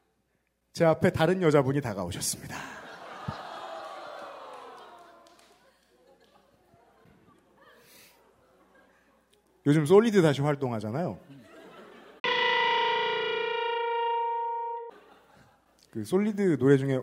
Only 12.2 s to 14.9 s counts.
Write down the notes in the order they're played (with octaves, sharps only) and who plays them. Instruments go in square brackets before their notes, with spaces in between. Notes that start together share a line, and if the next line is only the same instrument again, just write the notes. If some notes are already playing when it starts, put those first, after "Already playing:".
[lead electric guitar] A#4 B4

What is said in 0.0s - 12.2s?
제 앞에 다른 여자분이 다가오셨습니다. 요즘 솔리드 다시 활동하잖아요.